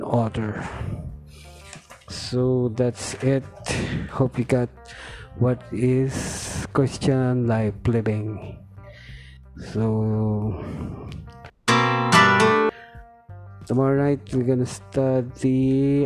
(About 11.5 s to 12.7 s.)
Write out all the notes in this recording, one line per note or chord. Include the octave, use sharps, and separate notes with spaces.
B2 A#3 C4
G2 G3 D4 D5 E5 B5
A3